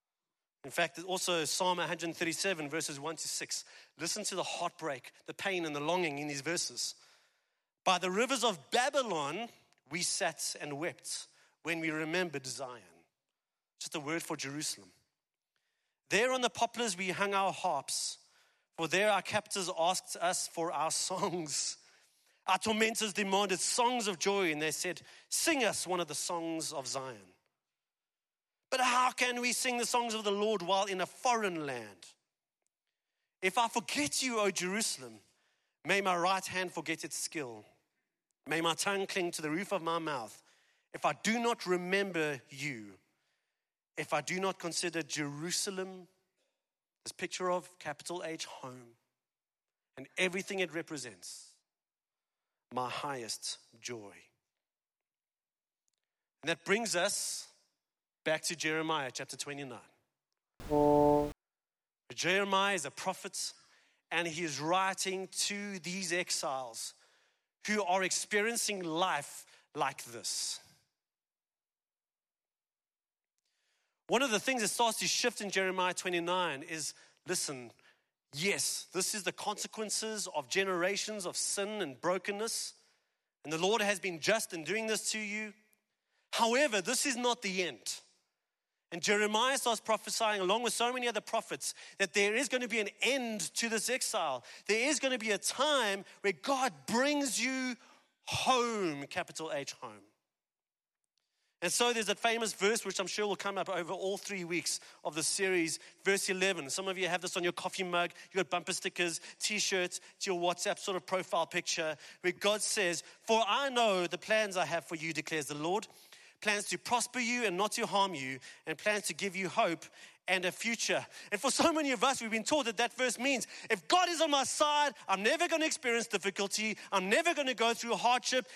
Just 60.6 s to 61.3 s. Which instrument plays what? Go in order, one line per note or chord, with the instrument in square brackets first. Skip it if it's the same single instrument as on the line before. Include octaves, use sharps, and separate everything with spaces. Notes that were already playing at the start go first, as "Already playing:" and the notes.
[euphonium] D3